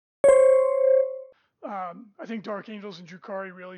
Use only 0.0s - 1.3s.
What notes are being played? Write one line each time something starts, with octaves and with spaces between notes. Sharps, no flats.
C5 C#5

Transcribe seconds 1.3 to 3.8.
Um, I think Dark Angels and Drukhari really